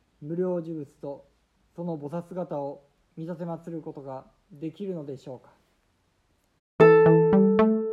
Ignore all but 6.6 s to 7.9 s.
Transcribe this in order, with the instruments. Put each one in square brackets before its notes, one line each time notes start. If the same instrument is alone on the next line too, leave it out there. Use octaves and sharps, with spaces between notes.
[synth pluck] E3 [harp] A4
[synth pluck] E3
G3
A3